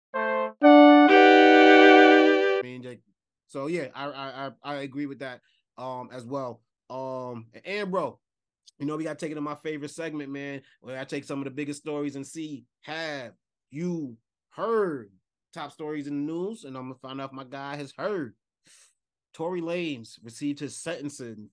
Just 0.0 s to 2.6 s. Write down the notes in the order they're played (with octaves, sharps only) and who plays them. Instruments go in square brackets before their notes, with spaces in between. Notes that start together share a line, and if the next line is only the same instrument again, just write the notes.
[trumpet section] A3 C5
[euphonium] D4 [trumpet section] D5 F#5
[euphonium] D#4 [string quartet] G4 B4 D5 [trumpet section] F#5